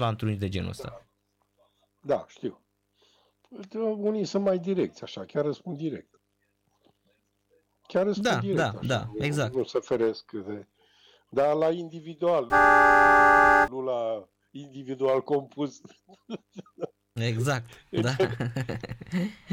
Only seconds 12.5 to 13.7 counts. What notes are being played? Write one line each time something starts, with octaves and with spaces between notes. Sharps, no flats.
D4 G4 G#4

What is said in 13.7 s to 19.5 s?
nu la individual compus. Exact, da.